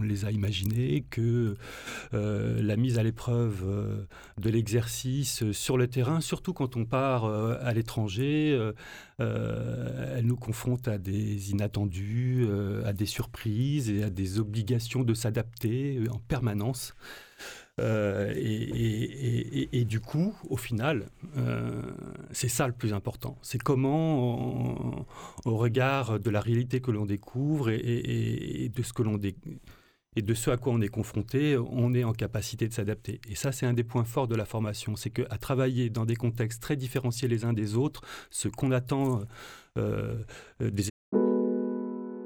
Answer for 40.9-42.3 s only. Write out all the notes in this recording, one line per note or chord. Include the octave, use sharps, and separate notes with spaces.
G#3 B3 F#4 A4